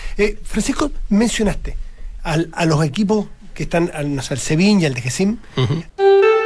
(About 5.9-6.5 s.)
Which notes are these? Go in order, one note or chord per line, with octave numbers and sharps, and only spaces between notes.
G4
A4